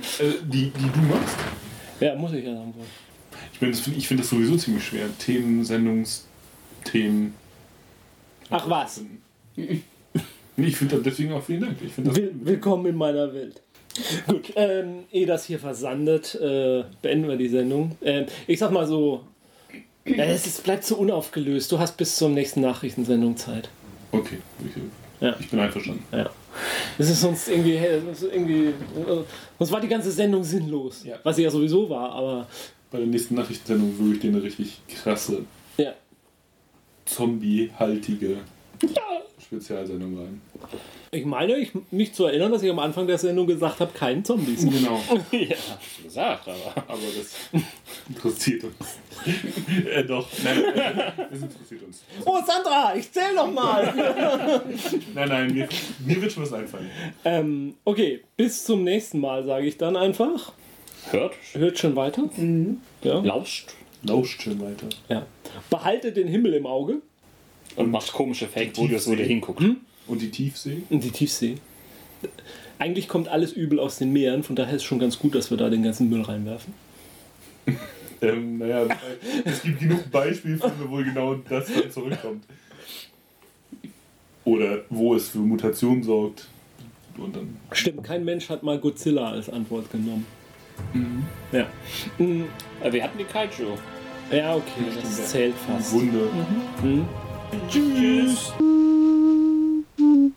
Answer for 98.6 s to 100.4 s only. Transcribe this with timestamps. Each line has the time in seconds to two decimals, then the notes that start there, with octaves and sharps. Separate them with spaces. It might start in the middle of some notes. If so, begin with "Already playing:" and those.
Already playing: D#4
99.98 D4
100.14 C#4